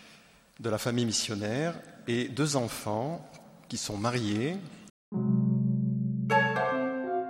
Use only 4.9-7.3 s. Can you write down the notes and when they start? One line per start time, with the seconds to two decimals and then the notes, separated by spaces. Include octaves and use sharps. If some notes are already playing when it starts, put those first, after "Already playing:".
5.12 C3 F#3 G#3
6.30 A4 C#5 A5
6.56 C5 E5 F#5 D6
6.72 C4
7.04 F#4 F5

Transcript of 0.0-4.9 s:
de la famille missionnaire, et deux enfants qui sont mariés,